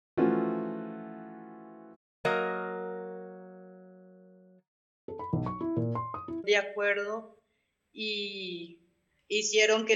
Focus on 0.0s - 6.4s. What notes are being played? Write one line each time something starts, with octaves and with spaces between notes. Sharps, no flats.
E3 F3 A3 C#4 F4 F#4
F#3 A#3 A#4 D#5
A4
B5
B1
C#6
E4
A#2
C6
D#6
E4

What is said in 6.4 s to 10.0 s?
de acuerdo y hicieron que